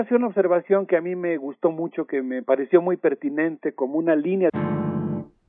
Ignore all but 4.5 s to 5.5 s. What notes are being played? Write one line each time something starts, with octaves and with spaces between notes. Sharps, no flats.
G2 D3 D#3 F3 G#3 A3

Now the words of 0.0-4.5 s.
hace una observación que a mí me gustó mucho, que me pareció muy pertinente como una línea